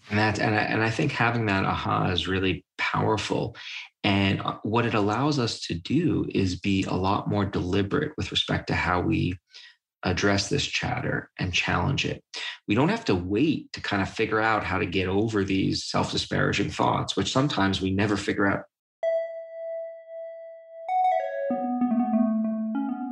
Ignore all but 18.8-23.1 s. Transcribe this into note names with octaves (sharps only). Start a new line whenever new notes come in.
E5
F#5
F#5
E5
C#5
B3
B3
A3
B3
A3
A3
C#4
B3